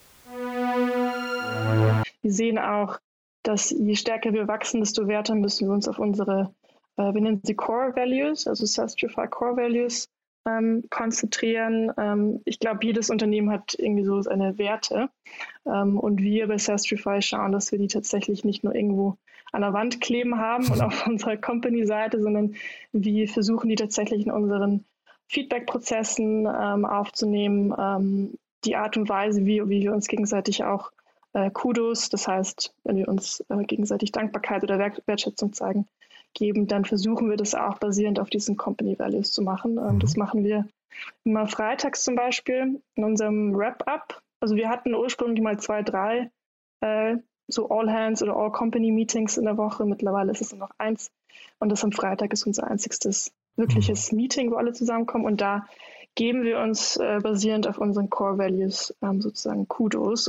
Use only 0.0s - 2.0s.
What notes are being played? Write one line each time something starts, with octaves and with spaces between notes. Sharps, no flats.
B3
F6
A2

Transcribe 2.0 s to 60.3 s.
wir sehen auch, dass je stärker wir wachsen, desto werter müssen wir uns auf unsere, äh, wir nennen sie Core Values, also Sastrify Core Values, ähm, konzentrieren. Ähm, ich glaube, jedes Unternehmen hat irgendwie so seine Werte. Ähm, und wir bei Sastrify schauen, dass wir die tatsächlich nicht nur irgendwo an der Wand kleben haben und auf unserer Company-Seite, sondern wir versuchen die tatsächlich in unseren Feedback-Prozessen ähm, aufzunehmen. Ähm, die Art und Weise, wie, wie wir uns gegenseitig auch äh, Kudos, das heißt, wenn wir uns äh, gegenseitig Dankbarkeit oder Wertschätzung zeigen, geben, dann versuchen wir das auch basierend auf diesen Company Values zu machen. Ähm, mhm. Das machen wir immer freitags zum Beispiel in unserem Wrap-up. Also wir hatten ursprünglich mal zwei, drei äh, so All-Hands oder All-Company-Meetings in der Woche. Mittlerweile ist es nur noch eins. Und das am Freitag ist unser einziges wirkliches mhm. Meeting, wo alle zusammenkommen. Und da geben wir uns äh, basierend auf unseren Core Values ähm, sozusagen Kudos.